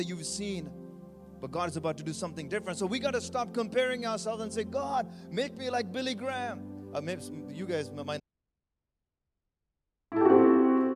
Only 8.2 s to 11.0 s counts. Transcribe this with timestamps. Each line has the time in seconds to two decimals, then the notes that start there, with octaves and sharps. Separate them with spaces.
10.12 E4
10.16 A4
10.21 G4
10.25 F#4
10.30 C4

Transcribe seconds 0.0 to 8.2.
that you've seen, but God is about to do something different. So we got to stop comparing ourselves and say, God, make me like Billy Graham. Uh, maybe you guys might